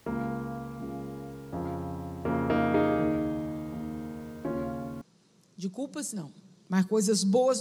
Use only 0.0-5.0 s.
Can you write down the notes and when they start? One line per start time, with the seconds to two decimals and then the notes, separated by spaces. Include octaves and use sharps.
0.06 C#2 C#3 A#3
0.79 C#2 C#3
1.53 F2 C#3
2.25 F2 C#3 A#3
2.50 A#3 D#4
2.74 D#4 G#4
2.98 D#2 D#3
3.72 D#2 D#3
4.44 D#2 C#3 C#4 F4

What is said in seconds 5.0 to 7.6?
De culpas não, mas coisas boas